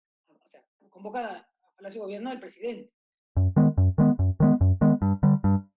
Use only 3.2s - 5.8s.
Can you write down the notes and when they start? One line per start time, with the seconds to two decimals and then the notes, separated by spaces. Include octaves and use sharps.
3.37 F#2
3.56 D#3 G#3 B3
3.78 F#2
3.98 D#3 G#3 B3
4.19 F#2
4.40 D#3 G#3 B3
4.61 F#2
4.81 D#3 G#3 B3
5.02 G2
5.23 D3 G3
5.44 G2